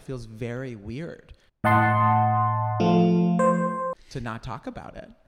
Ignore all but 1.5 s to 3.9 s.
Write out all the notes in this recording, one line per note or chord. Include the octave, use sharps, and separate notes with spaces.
A2 D#5 F#5 A5 C6
F3 A3 F4
C5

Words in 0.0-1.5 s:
feels very weird